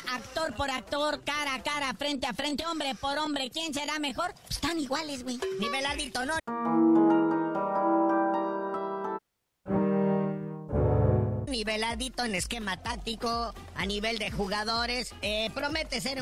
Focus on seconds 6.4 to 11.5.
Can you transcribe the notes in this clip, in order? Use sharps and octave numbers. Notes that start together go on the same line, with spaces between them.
A#3
E3
G#3
A#4
D#4
G3
E4
G4
A#5
E5
A4
D#3 G3
D2 G#2 B2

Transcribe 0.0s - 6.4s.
actor por actor, cara a cara, frente a frente, hombre por hombre? ¿Quién será mejor? Pues están iguales, güey. Niveladito, no